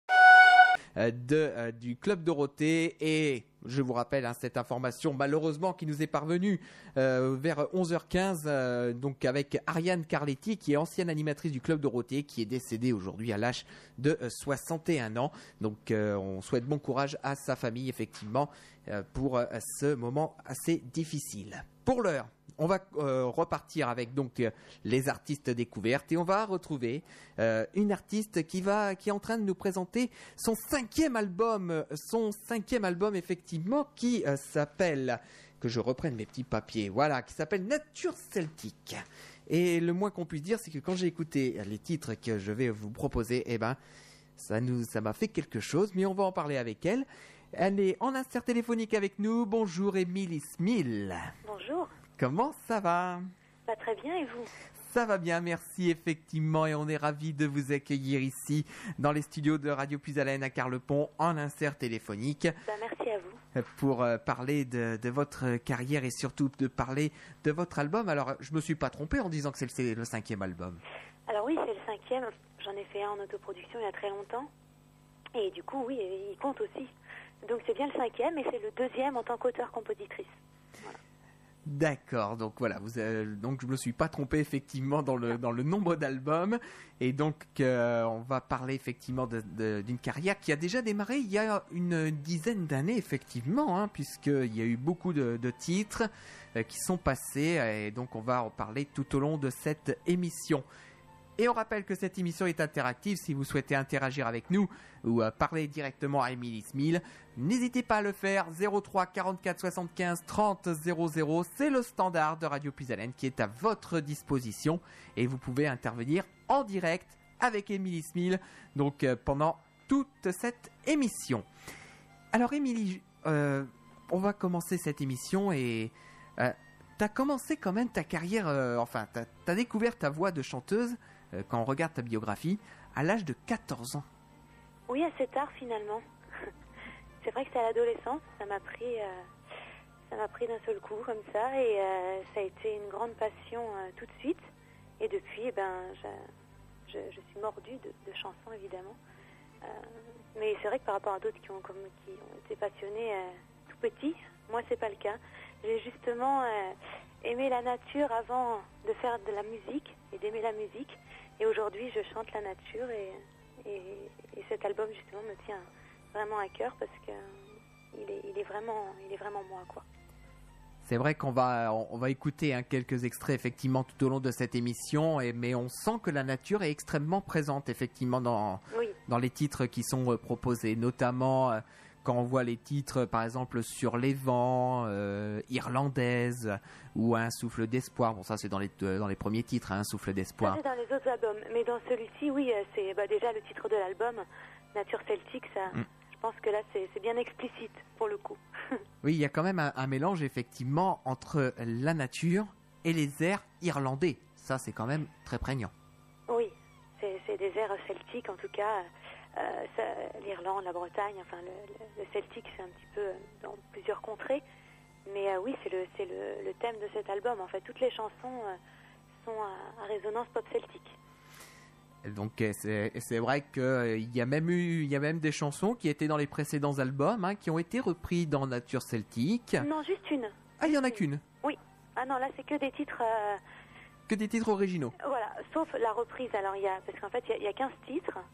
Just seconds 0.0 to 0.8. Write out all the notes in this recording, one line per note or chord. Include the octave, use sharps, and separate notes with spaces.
F#5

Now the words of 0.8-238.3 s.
euh, du club Dorothée et je vous rappelle hein, cette information malheureusement qui nous est parvenue euh, vers 11h15 euh, donc avec Ariane Carletti qui est ancienne animatrice du club Dorothée qui est décédée aujourd'hui à l'âge de 61 ans. Donc on souhaite bon courage à sa famille effectivement pour ce moment assez difficile. Pour l'heure, on va euh, repartir avec donc euh, les artistes découvertes et on va retrouver euh, une artiste qui va qui est en train de nous présenter son cinquième album, son cinquième album effectivement qui s'appelle que je reprenne mes petits papiers, voilà, qui s'appelle Nature Celtique. Et le moins qu'on puisse dire, c'est que quand j'ai écouté les titres que je vais vous proposer, eh ben ça nous ça m'a fait quelque chose, mais on va en parler avec elle. Elle est en insert téléphonique avec nous. Bonjour Émilie Smil. Bonjour. Comment ça va? Pas très bien et vous? Ça va bien, merci effectivement, et on est ravis de vous accueillir ici dans les studios de Radio Puisalène à Carlepont en insert téléphonique. Bah, merci à vous. Pour euh, parler de, votre carrière et surtout de parler de votre album. Alors, je me suis pas trompé en disant que c'est le, cinquième album. Alors oui, c'est le cinquième. J'en ai fait un en autoproduction il y a très longtemps. Et du coup, oui, il compte aussi. Donc c'est bien le cinquième et c'est le deuxième en tant qu'auteur-compositrice. D'accord, donc voilà, vous donc je me suis pas trompé effectivement dans le dans le nombre d'albums. Et donc euh, on va parler effectivement d'une carrière qui a déjà démarré il y a une dizaine d'années effectivement, hein, puisqu'il y a eu beaucoup de, titres euh, qui sont passés. Et donc on va en parler tout au long de cette émission. Et on rappelle que cette émission est interactive. Si vous souhaitez interagir avec nous ou euh, parler directement à Emily Smil, n'hésitez pas à le faire. 03 44 75 30 00. C'est le standard de Radio Puisalène qui est à votre disposition. Et vous pouvez intervenir en direct avec Emily Smil. Donc euh, pendant toute cette émission. Alors Emily, euh, on va commencer cette émission et... T'as commencé quand même ta carrière, enfin, t'as as découvert ta voix de chanteuse quand on regarde ta biographie, à l'âge de 14 ans. Oui, assez tard finalement. c'est vrai que c'est à l'adolescence, ça m'a pris, euh, pris d'un seul coup comme ça, et euh, ça a été une grande passion tout de suite. Et depuis, eh ben, je, suis mordue de, chansons évidemment. mais c'est vrai que par rapport à d'autres qui ont, qui ont été passionnés tout petit, moi c'est pas le cas. J'ai justement aimé la nature avant de faire de la musique et d'aimer la musique. Et aujourd'hui, je chante la nature et, et, cet album justement me tient vraiment à cœur parce que il est, il est vraiment, il est vraiment moi quoi. C'est vrai qu'on va, on va écouter hein, quelques extraits effectivement tout au long de cette émission, et, mais on sent que la nature est extrêmement présente effectivement dans, dans les titres qui sont euh, proposés, notamment euh, quand on voit les titres, par exemple, sur les vents, euh, irlandaise ou un souffle d'espoir. Bon, ça c'est dans les euh, dans les premiers titres, hein, un souffle d'espoir. C'est dans les autres albums, mais dans celui-ci, oui, euh, c'est bah, déjà le titre de l'album, Nature celtique. Ça, mm. je pense que là, c'est bien explicite pour le coup. oui, il y a quand même un, mélange effectivement entre la nature et les airs irlandais. Ça, c'est quand même très prégnant. Oui, c'est des airs celtiques en tout cas euh, l'Irlande, la Bretagne, enfin le, le- le celtique, c'est un petit peu euh, dans plusieurs contrées. Mais euh, oui, c'est le, le, le thème de cet album. En fait, toutes les chansons euh, sont à, à résonance pop celtique. Donc c'est vrai qu'il y a même eu il y a même des chansons qui étaient dans les précédents albums hein, qui ont été repris dans Nature Celtique. Non, juste une. Ah il y en a qu'une, Oui. Ah non, là, c'est que des titres. Euh, que des titres originaux. voilà, sauf la reprise. Alors, il y a, parce qu'en fait, il y a- il y, a 15 titres.